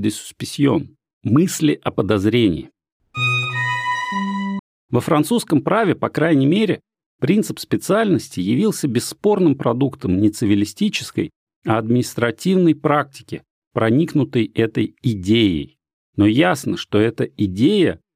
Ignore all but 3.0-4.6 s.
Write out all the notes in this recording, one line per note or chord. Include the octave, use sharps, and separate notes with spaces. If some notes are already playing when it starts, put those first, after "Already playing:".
B2 D#6
B5 A#6
G3